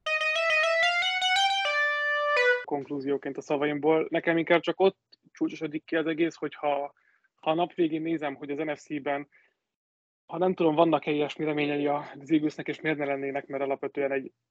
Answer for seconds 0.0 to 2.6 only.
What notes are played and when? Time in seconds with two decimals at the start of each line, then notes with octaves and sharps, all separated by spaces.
0.06 D#5
0.21 D#5
0.35 E5
0.50 D#5
0.63 E5
0.83 F5
1.02 F#5
1.21 F#5
1.36 G5
1.50 G5
1.65 D5
2.36 B4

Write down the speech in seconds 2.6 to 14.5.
konklúzióként a szavaimból. Nekem inkább csak ott csúcsosodik ki az egész, hogy ha, ha a nap végén nézem, hogy az NFC-ben, ha nem tudom, vannak-e ilyesmi reményei az Eaglesnek, és miért ne lennének, mert alapvetően egy,